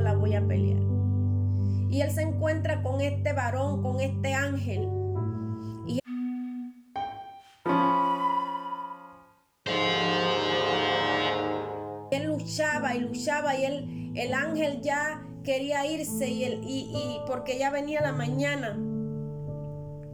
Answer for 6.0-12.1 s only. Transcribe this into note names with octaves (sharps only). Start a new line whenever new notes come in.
B3
G5
F3 C#4 B5
D#2 G#2 D3 C5 F5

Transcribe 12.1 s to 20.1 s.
él luchaba y luchaba y él, el ángel ya quería irse y, él, y, y porque ya venía la mañana.